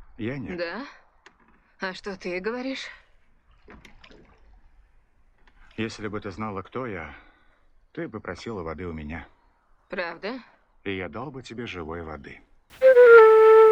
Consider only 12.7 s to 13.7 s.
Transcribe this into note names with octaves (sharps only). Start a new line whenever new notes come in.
C5
B4
A#4
A4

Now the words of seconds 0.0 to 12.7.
Я нет. Да? А что ты говоришь? Если бы ты знала, кто я, ты бы просила воды у меня. Правда? И я дал бы тебе живой воды.